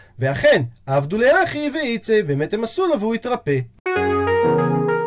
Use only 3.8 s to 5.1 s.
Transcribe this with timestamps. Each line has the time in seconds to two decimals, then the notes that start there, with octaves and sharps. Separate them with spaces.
3.86 F#4
3.95 F#2 G#4
4.27 A#4
4.43 C#3 E3 B3
4.58 G#4
4.88 A#4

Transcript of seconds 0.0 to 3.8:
ואכן, עבדו לאחי וייצי, באמת הם עשו לו והוא התרפא.